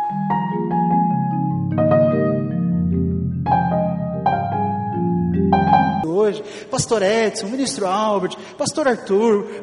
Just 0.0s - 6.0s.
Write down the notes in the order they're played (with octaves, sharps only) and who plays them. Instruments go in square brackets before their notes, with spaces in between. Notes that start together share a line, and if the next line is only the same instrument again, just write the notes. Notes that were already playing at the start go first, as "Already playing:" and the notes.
Already playing: [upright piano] G#5
[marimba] D#3 G3
[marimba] F3 [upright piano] A#5
[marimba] A#3 F4 G#4
[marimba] F3 [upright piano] G#5
[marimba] G#3 C4 [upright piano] G#5
[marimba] C#3
F3 C4 D#4
G#2
D#3 A#3 D#4
[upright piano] D#5
[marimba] C#3 [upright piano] D#5
[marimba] G#3 D#4 G4 A#4
C#3
F3 A#3
F2
C#3 G#3 C4 G4
C3
D#3 G#3 C#4
[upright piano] G#5
[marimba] F3 [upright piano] G5
[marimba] G#3 C#4 [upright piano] D#5
[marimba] C#3
G3 C4 G4 A#4
[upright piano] G5
[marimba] G#2 [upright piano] F5
[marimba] G3 C#4 G#4 [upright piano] G#5
[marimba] A#2
F3 A#3 C#4 F4
F2
D#3 G3 C#4 G4
[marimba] D#3 [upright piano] G5
[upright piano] G#5
[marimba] G#3 C4 [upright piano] G5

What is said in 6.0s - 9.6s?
hoje, pastor Edson, ministro Albert, pastor Arthur,